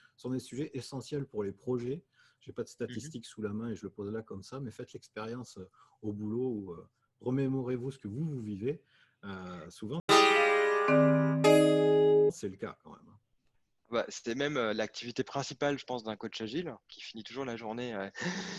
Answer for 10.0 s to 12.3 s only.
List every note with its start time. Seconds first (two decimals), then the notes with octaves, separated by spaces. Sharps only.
10.09 G3 G#3 E4 G5 D#6
10.36 F5
10.88 D#3 C4 D5
11.44 D#4 G#4 D5 D#5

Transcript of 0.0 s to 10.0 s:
sont des sujets essentiels pour les projets. Je n'ai pas de mmh statistiques sous la main et je le pose là comme ça, mais faites l'expérience euh, au boulot ou remémorez-vous ce que vous, vous vivez. souvent,